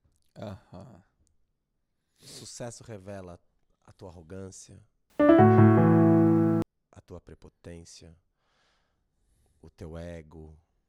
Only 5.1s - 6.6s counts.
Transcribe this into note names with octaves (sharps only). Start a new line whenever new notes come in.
D4
E4
A2 F#4
A2
E3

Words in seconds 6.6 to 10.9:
a tua prepotência, o teu ego